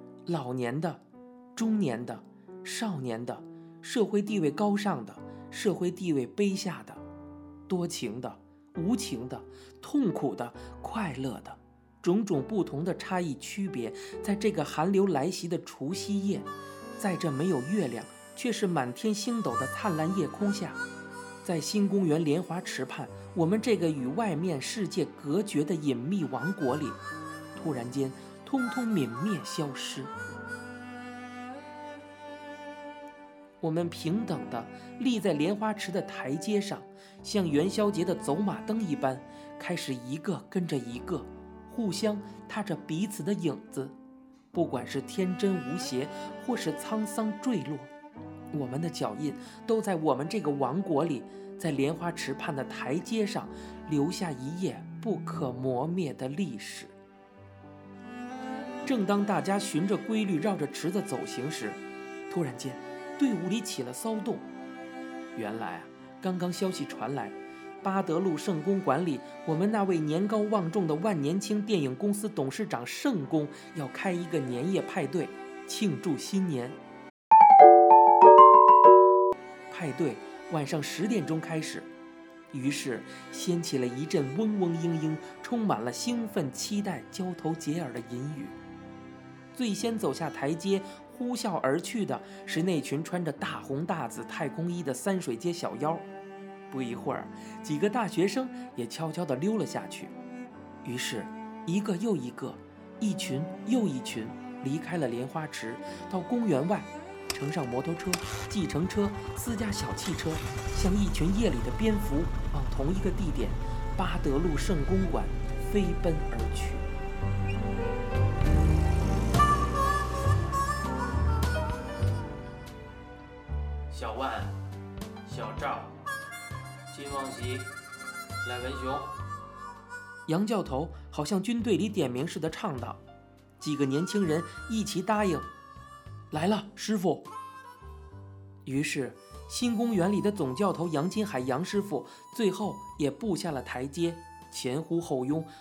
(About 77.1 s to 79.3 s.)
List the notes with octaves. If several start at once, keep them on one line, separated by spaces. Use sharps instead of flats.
A5
G#5
G5
F4 A4 D5 F#5
A5
G#5
F#4 A4 D5 A#5
C6
B5
B5
F#4 A#4 D5 B5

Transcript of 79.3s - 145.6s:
派对。晚上十点钟开始，于是掀起了一阵嗡嗡嘤嘤、充满了兴奋、期待、交头接耳的淫语。最先走下台阶、呼啸而去的是那群穿着大红大紫太空衣的三水街小妖。不一会儿，几个大学生也悄悄地溜了下去。于是，一个又一个，一群又一群，离开了莲花池，到公园外。乘上摩托车、计程车、私家小汽车，像一群夜里的蝙蝠，往同一个地点——巴德路圣公馆飞奔而去。小赵、金旺喜、赖文雄，杨教头好像军队里点名似的唱道。几个年轻人一齐答应：“来了，师傅。”于是，新公园里的总教头杨金海杨师傅最后也步下了台阶，前呼后拥，